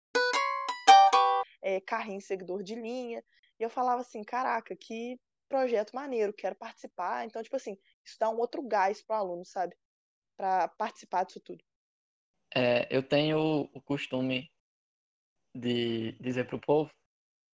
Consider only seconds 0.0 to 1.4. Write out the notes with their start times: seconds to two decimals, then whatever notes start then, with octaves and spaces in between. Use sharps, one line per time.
0.15 B4
0.33 C#5 B5 C6
0.68 B5
0.87 D5 G5 A#5 D6
1.12 G4 B4 C#6 D6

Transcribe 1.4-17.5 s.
é, carrinho seguidor de linha. E eu falava assim, caraca, que projeto maneiro, quero participar. Então, tipo assim, isso dá um outro gás pro aluno, sabe? Para participar disso tudo. É, eu tenho o costume de dizer pro povo